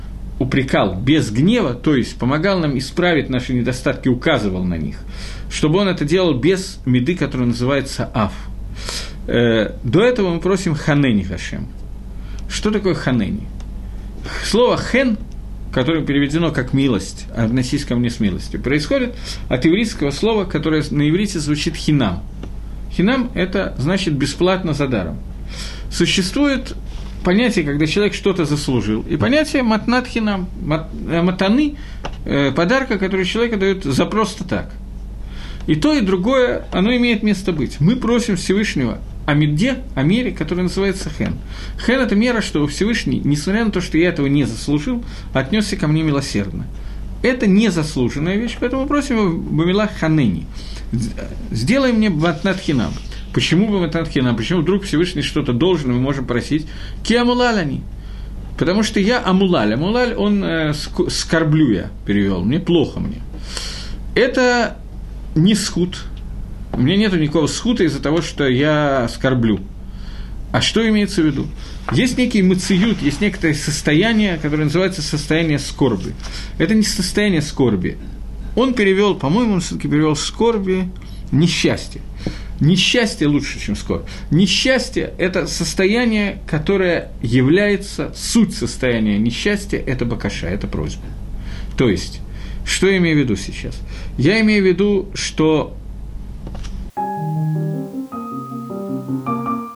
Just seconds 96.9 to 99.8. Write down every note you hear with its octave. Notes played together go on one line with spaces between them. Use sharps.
G3 G#5
D#3
D#3
G3
C4
C4
A#3 D#6
C3
A#3
G3
C3
C3
A#3 D6
A#3 D6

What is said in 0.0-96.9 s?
упрекал без гнева, то есть помогал нам исправить наши недостатки, указывал на них, чтобы он это делал без меды, которая называется аф. Э, до этого мы просим ханени Хашем. Что такое ханени? Слово хен которое переведено как «милость», «относись ко мне с милостью», происходит от еврейского слова, которое на иврите звучит «хинам». «Хинам»– это значит «бесплатно за даром». Существует понятие, когда человек что-то заслужил, и понятие «матнат хинам», э, «матаны» э,– подарка, который человеку дают за просто так. И то, и другое, оно имеет место быть. Мы просим Всевышнего о меде, о мере, которая называется хен. Хен– это мера, что Всевышний, несмотря на то, что я этого не заслужил, отнесся ко мне милосердно. Это незаслуженная вещь, поэтому просим его Бамила Ханени. Сделай мне Батнатхинам. Почему Батнатхинам? Почему вдруг Всевышний что-то должен, мы можем просить? Киамулалани. Потому что я амулаль. Амулаль, он э, скорблю я, перевел. Мне плохо мне. Это не схуд, у меня нет никакого схута из-за того, что я скорблю. А что имеется в виду? Есть некий мациют, есть некоторое состояние, которое называется состояние скорби. Это не состояние скорби. Он перевел, по-моему, он все-таки перевел скорби несчастье. Несчастье лучше, чем скорбь. Несчастье– это состояние, которое является, суть состояния несчастья– это бакаша, это просьба. То есть, что я имею в виду сейчас? Я имею в виду, что